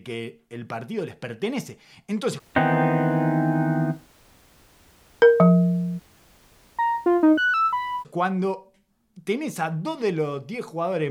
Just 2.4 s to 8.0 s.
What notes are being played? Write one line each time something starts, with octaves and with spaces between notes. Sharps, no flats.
D#3 E3 B3 C4 D#4
A#4
F3
A#5
F4
D#4
F#6
E6
B5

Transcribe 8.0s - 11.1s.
cuando tenés a dos de los 10 jugadores